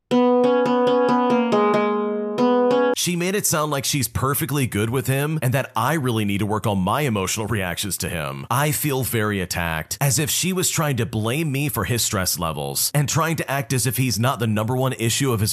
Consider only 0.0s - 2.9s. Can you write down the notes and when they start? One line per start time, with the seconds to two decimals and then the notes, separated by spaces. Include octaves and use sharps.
0.11 B3
0.44 C#4
0.66 B3
0.87 C#4
1.09 B3
1.30 A#3
1.52 G#3
1.74 G#3
2.38 B3
2.71 C#4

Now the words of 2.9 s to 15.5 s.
She made it sound like she's perfectly good with him and that I really need to work on my emotional reactions to him. I feel very attacked, as if she was trying to blame me for his stress levels and trying to act as if he's not the number one issue of his